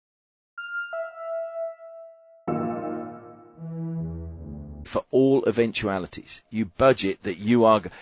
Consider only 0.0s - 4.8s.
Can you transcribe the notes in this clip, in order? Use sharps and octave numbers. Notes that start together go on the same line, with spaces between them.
F6
E5
G#1 A#2 F4 D#5 E6 C#7
E3
E2
D2